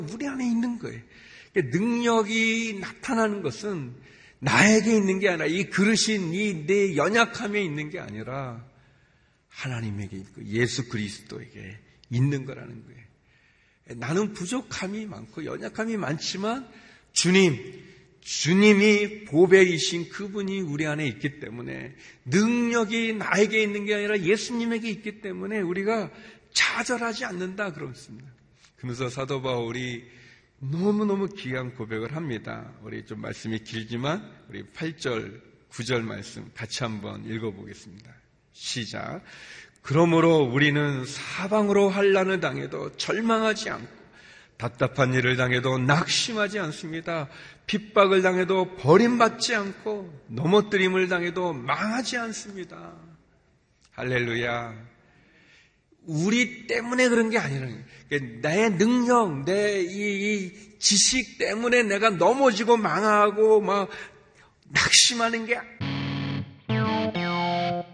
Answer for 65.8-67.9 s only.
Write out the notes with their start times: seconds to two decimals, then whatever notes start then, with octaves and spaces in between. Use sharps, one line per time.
65.81 G2 C#3
66.69 B2 A3
66.84 G2 D#4
67.15 C2 F3 F#5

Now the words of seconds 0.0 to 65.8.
우리 안에 있는 거예요. 그러니까 능력이 나타나는 것은 나에게 있는 게 아니라 이 그릇인 이내 연약함에 있는 게 아니라 하나님에게 있고 예수 그리스도에게 있는 거라는 거예요. 나는 부족함이 많고 연약함이 많지만 주님, 주님이 보배이신 그분이 우리 안에 있기 때문에 능력이 나에게 있는 게 아니라 예수님에게 있기 때문에 우리가 좌절하지 않는다 그렇습니다. 그러면서 사도 바울이 너무너무 귀한 고백을 합니다. 우리 좀 말씀이 길지만 우리 8절, 9절 말씀 같이 한번 읽어보겠습니다. 시작. 그러므로 우리는 사방으로 환란을 당해도 절망하지 않고 답답한 일을 당해도 낙심하지 않습니다. 핍박을 당해도 버림받지 않고 넘어뜨림을 당해도 망하지 않습니다. 할렐루야. 우리 때문에 그런 게 아니라는 거예요. 나의 능력, 내이 지식 때문에 내가 넘어지고 망하고 막 낙심하는 게